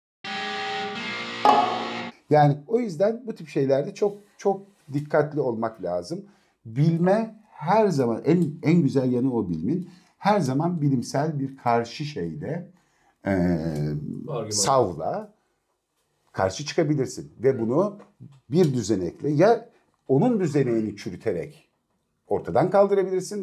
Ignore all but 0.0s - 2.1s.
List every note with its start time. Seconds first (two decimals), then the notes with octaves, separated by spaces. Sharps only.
0.25 G#3 G4
0.95 F3 A#3
1.45 F#4 G#4